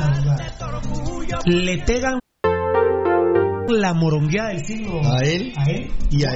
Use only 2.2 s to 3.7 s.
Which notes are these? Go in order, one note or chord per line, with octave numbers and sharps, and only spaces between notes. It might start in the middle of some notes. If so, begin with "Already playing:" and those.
F2 A4 C5
G4 A#4
F2
F4 A4
G2 G4 A#4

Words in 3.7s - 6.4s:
la morongueada del siglo A él a él, y a